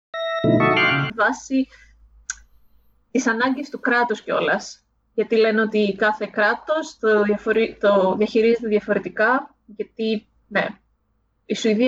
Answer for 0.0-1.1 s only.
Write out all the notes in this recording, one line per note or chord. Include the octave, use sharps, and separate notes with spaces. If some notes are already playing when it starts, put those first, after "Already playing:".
E5 A#6
B2 D3 F3 A3 D#4 E4
F#4 D#5 E5 A5 C#6
F5 G5 C6 D6 F6 F#6
C#3